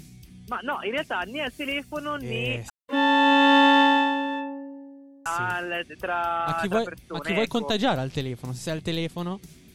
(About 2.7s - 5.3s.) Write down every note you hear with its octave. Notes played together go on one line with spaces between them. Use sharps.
C#4 A5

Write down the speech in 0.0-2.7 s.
Ma no, in realtà né al telefono né Eh, sì.